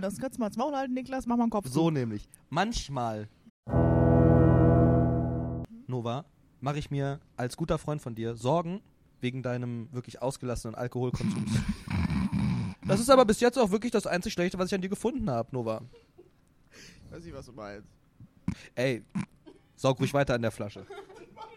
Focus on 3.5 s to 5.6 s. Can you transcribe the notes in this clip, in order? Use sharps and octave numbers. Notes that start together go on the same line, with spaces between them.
B1 E2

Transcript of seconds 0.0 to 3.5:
Das kannst du mal ins Maul halten, Niklas. Mach mal einen Kopf So zu. nämlich. Manchmal,